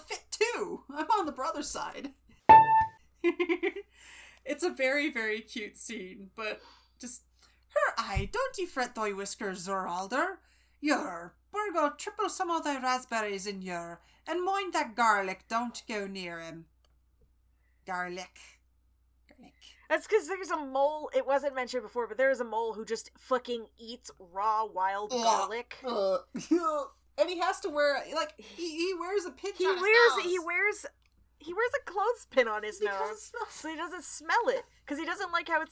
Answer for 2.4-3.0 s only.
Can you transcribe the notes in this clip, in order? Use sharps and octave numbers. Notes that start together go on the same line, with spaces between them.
A5